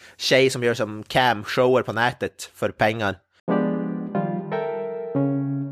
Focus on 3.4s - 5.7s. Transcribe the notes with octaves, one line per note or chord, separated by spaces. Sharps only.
F3 G#3 B3 D4 G4 D5
D#3 F3 G3 F4
A4 A#4 E5 G5
C#3 C#4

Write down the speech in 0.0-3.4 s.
tjej som gör som cam-shower på nätet för pengar.